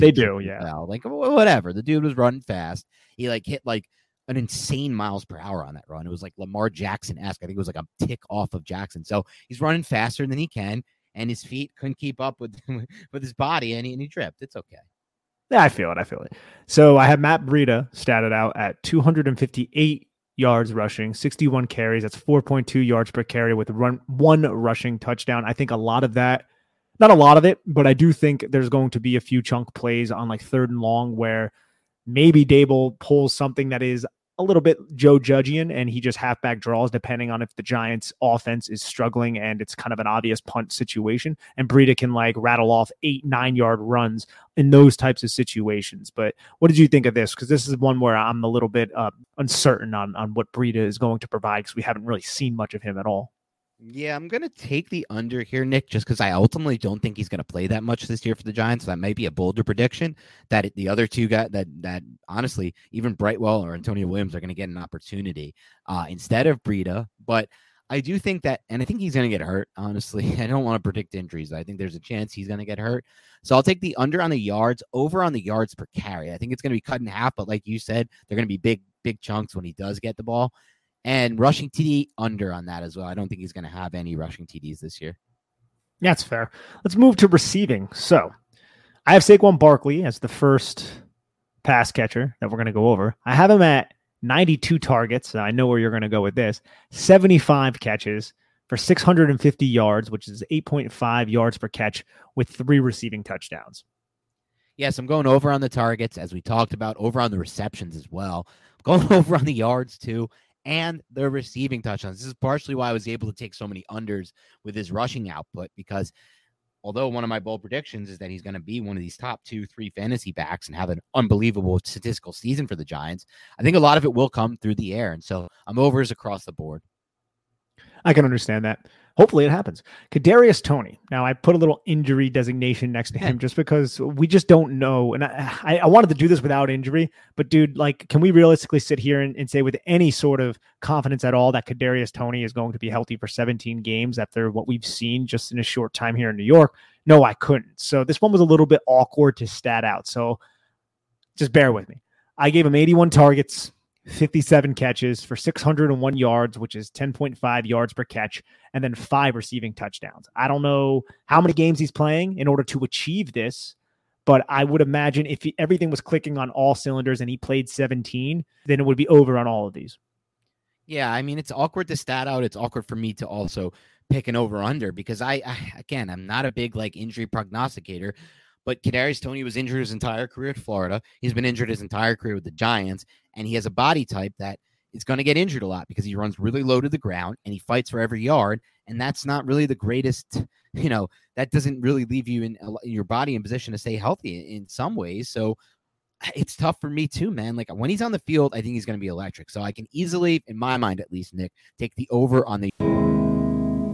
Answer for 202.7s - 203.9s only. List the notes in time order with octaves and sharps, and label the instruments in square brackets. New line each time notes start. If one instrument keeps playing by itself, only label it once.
[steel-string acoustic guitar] D#2 C3 G#3 E4